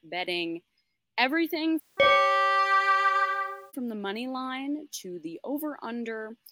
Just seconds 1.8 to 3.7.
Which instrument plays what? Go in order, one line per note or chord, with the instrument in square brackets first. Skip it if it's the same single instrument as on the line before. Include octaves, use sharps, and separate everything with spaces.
[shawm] G4 [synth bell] C#5